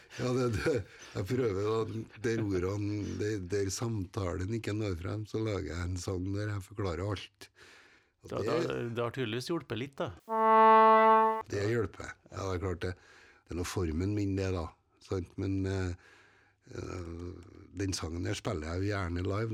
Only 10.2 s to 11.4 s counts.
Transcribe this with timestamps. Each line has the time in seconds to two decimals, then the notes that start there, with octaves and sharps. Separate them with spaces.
10.31 A3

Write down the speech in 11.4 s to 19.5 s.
Det hjelper. Ja, det er klart det. Det er nå formen min, det, da. Sant? Men eh, den sangen der spiller jeg jo gjerne live.